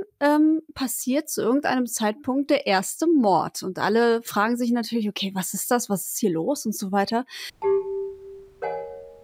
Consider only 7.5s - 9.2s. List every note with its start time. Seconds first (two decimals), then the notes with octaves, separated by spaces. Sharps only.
7.62 G4 A5
8.62 A#4 C#5 D#5 F#5 G#5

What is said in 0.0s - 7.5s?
ähm, passiert zu irgendeinem Zeitpunkt der erste Mord. Und alle fragen sich natürlich, okay, was ist das? Was ist hier los? Und so weiter.